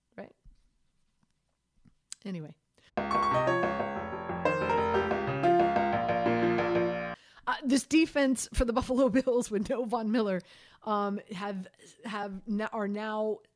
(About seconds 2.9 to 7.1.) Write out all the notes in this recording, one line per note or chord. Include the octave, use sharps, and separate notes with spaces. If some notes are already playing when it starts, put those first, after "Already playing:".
C#2
C#6
C#2
C#6
C3 D#5
F3 C#5
C#2
C#2
F1
F1
F2
D#3 C5
F1
A#4
F1
C#2 G4
C#2
C#3
F3 F4
C#2
C#2
A#1
A#1
A#2
F3
A#1
A#1